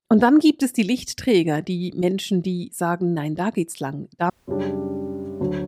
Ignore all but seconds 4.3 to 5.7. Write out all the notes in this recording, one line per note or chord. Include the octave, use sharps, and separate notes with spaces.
F#2 C#3 G3 D4
D2 D3 F#3